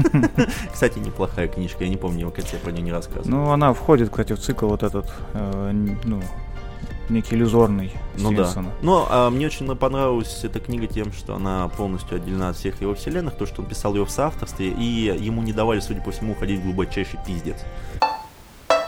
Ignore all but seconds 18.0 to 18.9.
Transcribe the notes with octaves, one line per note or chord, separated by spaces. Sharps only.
A5
E5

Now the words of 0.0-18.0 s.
Кстати, неплохая книжка. Я не помню, как я про нее не рассказывал. Ну, она входит, кстати, в цикл вот этот, э, ну, некий иллюзорный Ну да. Стивенсона. Но а, мне очень понравилась эта книга тем, что она полностью отделена от всех его вселенных, то, что он писал ее в соавторстве, и ему не давали, судя по всему, уходить в глубочайший пиздец.